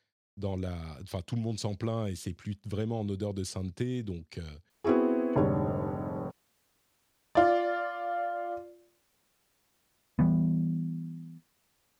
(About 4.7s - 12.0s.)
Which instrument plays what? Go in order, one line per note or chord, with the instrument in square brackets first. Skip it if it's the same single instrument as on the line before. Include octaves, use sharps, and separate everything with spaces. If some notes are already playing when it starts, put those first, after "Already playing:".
[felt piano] B3 C4 E4 F#4 G#4
F1 G#2 D3 G3 C#5
[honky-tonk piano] F4 D5
[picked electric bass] E3 G3 B3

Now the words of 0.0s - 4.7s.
Dans la enfin, tout le monde s'en plaint et c'est plus vraiment en odeur de sainteté, donc